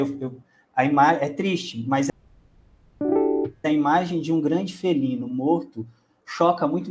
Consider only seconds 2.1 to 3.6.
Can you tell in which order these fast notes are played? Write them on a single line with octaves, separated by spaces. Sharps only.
D4 F#4 E4 G4 A4